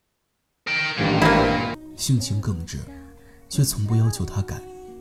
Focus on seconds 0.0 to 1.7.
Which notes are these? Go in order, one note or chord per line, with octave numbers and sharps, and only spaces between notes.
A#4 G5
A1 G2 A#2 D#3
A#3 C4 E4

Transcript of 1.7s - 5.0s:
性情耿直，却从不要求她改。